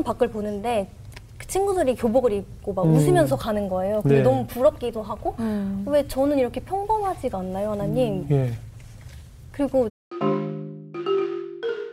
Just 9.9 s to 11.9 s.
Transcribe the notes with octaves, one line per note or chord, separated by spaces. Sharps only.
F4
D#3 G#3 D4 G4
F4
G4
F4
A#4
G#4